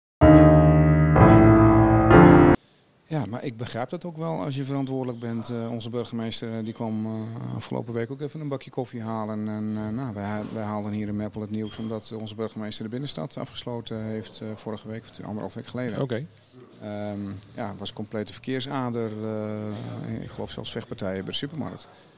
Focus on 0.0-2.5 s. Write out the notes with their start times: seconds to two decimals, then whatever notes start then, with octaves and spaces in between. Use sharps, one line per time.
0.21 D#2 D3 D#4
1.16 A#1 A2
2.10 F1 F2 D3 F4